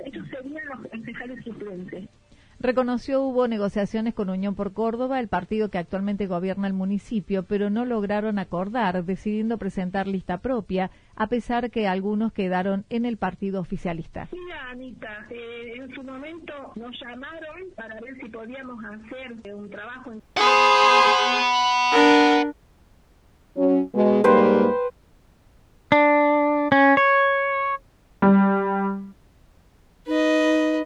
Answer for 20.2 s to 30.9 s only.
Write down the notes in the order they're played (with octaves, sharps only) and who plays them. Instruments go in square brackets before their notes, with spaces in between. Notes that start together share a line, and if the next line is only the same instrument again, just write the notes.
[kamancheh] G#4 C5 [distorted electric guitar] F#5 B5
[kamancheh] D4 A#4
[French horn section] F#3 C#4
B2 G#3
[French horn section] G#2 G3 A#3 [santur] B4 C5 G5
[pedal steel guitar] D4
C#4
C#5
[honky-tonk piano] G3
[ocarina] D#4 [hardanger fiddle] B4 D#5